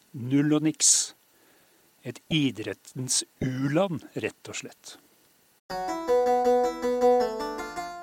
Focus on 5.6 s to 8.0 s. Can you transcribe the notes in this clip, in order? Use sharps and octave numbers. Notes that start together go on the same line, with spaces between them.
F#3
E4
B3
B3
B3
E4
B3
B3
A3
D4
F4
F4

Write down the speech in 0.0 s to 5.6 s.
Null og niks. Et idrettens u-land, rett og slett.